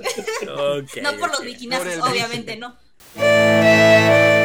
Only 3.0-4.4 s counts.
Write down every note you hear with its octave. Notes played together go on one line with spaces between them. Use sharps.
A2 E3 A3 D5
E5
D5